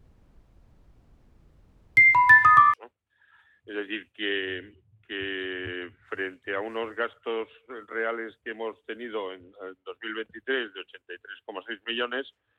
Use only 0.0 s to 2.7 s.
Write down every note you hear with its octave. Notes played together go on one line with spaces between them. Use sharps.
C7
B5
A6
D#6
D6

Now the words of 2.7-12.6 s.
¿no? Es decir, que, que frente a unos gastos reales que hemos tenido en, en 2023 de 83,6 millones,